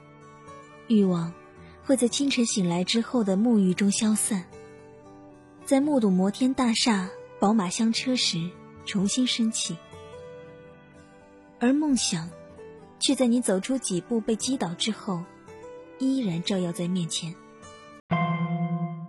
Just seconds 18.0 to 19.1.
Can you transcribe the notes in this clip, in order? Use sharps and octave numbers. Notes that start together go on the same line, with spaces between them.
E3 F3 F5 C6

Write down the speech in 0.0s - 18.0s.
欲望会在清晨醒来之后的沐浴中消散，在目睹摩天大厦、宝马香车时重新升起。而梦想，却在你走出几步被击倒之后，依然照耀在面前，